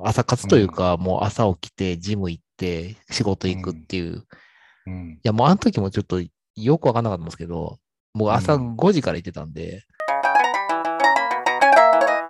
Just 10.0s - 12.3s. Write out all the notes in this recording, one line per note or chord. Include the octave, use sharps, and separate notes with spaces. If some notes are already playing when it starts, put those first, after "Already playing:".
Already playing: D#5
C#3
C#3 G5
G#5
B3 A#5
G3 B5
E3
E3
C#4 A#5
A#3 B5
B2
B2 A#5
C#4 G#5
G5
A#3 E5
E3
C#5
E3 D#5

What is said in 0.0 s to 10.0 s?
朝活というか、もう朝起きて、ジム行って、仕事行くっていう。いうん。や、もうあの時もちょっとよくわかんなかったんですけど、もう朝うん5時から行ってたんで、